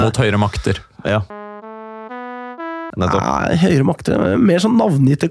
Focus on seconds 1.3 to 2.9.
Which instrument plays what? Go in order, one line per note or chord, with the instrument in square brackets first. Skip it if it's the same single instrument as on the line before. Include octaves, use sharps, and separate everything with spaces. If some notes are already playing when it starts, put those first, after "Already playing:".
Already playing: [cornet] G#3
A3
B3
E4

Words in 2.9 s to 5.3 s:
nettopp. Nei, høyre makter. Mer sånn navngitte,